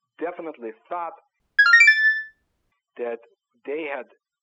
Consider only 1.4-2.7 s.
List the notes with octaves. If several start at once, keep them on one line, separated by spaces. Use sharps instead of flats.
G#6
F6
A#6
D7
A6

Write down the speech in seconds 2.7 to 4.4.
that they had